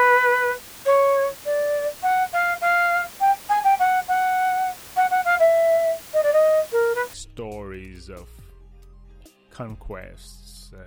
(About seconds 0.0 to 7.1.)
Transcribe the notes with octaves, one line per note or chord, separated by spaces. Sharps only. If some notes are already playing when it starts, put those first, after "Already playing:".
Already playing: B4
C#5
D5
F#5
F5
F5
G5
G#5
G5
F#5
F#5
F#5
F#5
F5
E5
D#5
D5
D#5
A#4
B4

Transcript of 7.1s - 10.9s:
stories of conquests,